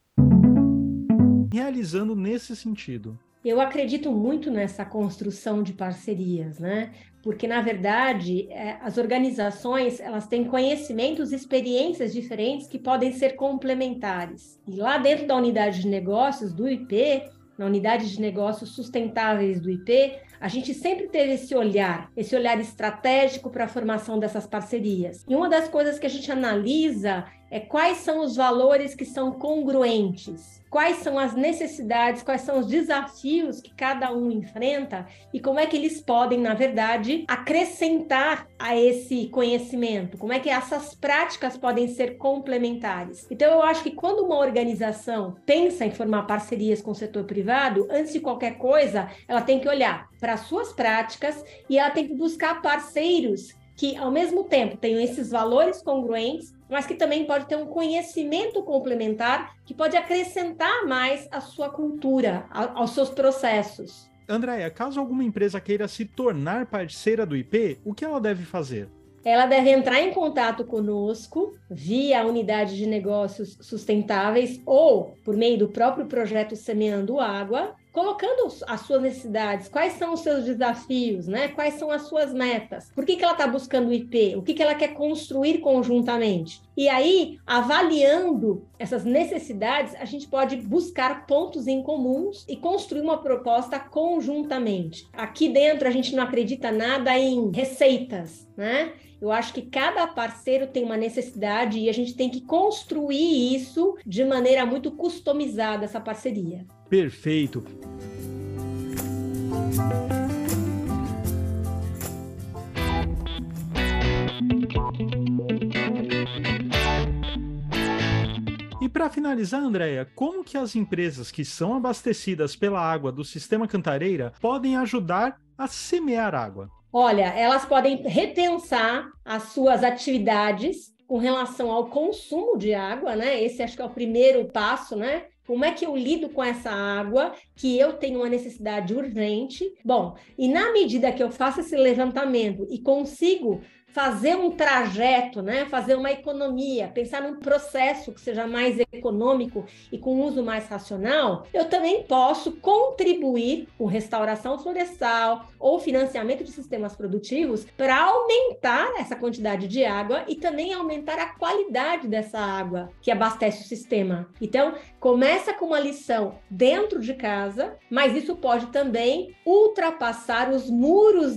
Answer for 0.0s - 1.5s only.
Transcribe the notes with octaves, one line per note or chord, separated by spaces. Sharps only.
E2 C#3 G#3 B3
F#3 A3
G#3 B3
A3 C#4
A3
G#2 G#3 B3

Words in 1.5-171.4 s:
realizando nesse sentido. Eu acredito muito nessa construção de parcerias, né? Porque na verdade é, as organizações elas têm conhecimentos e experiências diferentes que podem ser complementares. E lá dentro da unidade de negócios do IP, na unidade de negócios sustentáveis do IP, a gente sempre teve esse olhar, esse olhar estratégico para a formação dessas parcerias. E uma das coisas que a gente analisa é quais são os valores que são congruentes, quais são as necessidades, quais são os desafios que cada um enfrenta e como é que eles podem, na verdade, acrescentar a esse conhecimento, como é que essas práticas podem ser complementares. Então, eu acho que quando uma organização pensa em formar parcerias com o setor privado, antes de qualquer coisa, ela tem que olhar para suas práticas e ela tem que buscar parceiros que, ao mesmo tempo, tenham esses valores congruentes, mas que também pode ter um conhecimento complementar que pode acrescentar mais à sua cultura, aos seus processos. Andréia, caso alguma empresa queira se tornar parceira do IP, o que ela deve fazer? Ela deve entrar em contato conosco via a unidade de negócios sustentáveis ou por meio do próprio projeto Semeando Água colocando as suas necessidades, quais são os seus desafios, né? Quais são as suas metas? Por que, que ela está buscando o IP? O que, que ela quer construir conjuntamente? E aí, avaliando essas necessidades, a gente pode buscar pontos em comuns e construir uma proposta conjuntamente. Aqui dentro, a gente não acredita nada em receitas, né? Eu acho que cada parceiro tem uma necessidade e a gente tem que construir isso de maneira muito customizada, essa parceria. Perfeito. E para finalizar, Andréia, como que as empresas que são abastecidas pela água do sistema Cantareira podem ajudar a semear água? Olha, elas podem repensar as suas atividades com relação ao consumo de água, né? Esse acho que é o primeiro passo, né? Como é que eu lido com essa água que eu tenho uma necessidade urgente? Bom, e na medida que eu faço esse levantamento e consigo fazer um trajeto, né? fazer uma economia, pensar num processo que seja mais econômico e com uso mais racional, eu também posso contribuir com restauração florestal ou financiamento de sistemas produtivos para aumentar essa quantidade de água e também aumentar a qualidade dessa água que abastece o sistema. Então, começa com uma lição dentro de casa, mas isso pode também ultrapassar os muros